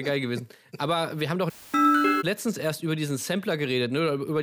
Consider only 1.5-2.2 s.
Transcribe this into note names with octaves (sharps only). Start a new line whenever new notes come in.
D4 E6
E6
F#6
G4